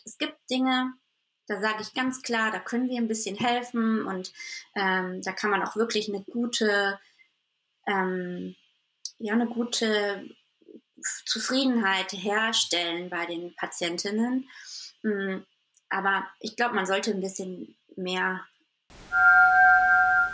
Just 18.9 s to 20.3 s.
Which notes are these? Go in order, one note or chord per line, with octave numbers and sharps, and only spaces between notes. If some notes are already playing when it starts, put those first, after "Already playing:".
F#5 F6 G6